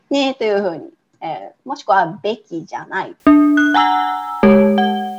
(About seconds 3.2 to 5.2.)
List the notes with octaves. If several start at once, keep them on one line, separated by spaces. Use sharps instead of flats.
D4
F#6
F#5 G#5 A#5 E6
G#3 G4 C#5
F#5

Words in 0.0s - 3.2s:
ね、というふうに、えー、もしくはべきじゃない。